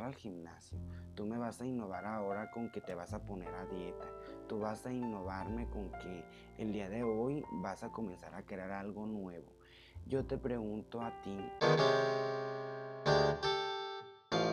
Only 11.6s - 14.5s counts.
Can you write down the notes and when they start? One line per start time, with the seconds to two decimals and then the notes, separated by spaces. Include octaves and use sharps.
11.61 D3 D#3 F3 G#3 B3
11.78 C3 G#3 C#4 G4
13.06 D2 G#3 D4 G4 G5
13.43 G4 A4
14.32 A1 F3 F5